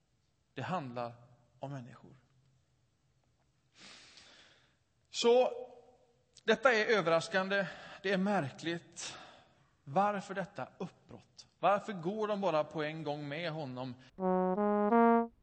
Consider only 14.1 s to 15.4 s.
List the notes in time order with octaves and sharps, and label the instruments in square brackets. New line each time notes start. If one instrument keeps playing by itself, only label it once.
[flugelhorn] F#3
G#3
A#3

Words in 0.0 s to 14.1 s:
Det handlar av människor. Så detta är överraskande, det är märkligt. Varför detta uppbrott? Varför går de bara på en gång med honom?